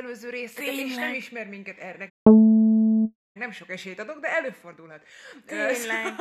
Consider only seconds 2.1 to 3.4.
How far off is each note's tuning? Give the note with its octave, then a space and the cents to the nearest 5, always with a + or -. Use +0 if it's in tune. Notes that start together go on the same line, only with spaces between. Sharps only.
A3 +0